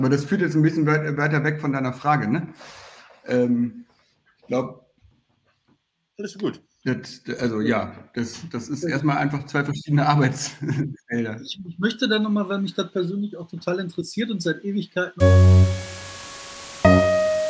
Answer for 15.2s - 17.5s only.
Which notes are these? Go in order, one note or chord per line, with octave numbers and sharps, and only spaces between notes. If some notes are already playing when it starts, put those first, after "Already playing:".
Already playing: F#2 C#5
F#2 D#5